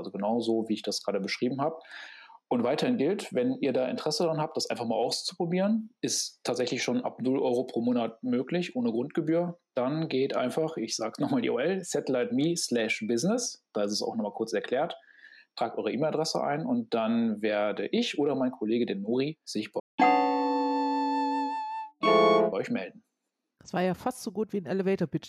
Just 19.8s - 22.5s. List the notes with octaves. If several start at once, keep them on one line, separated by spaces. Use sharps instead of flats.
C#4 D4 B4 C#5 F#5 A5 D#6
F3 G#3 A3 D#4 E4 A4 C#6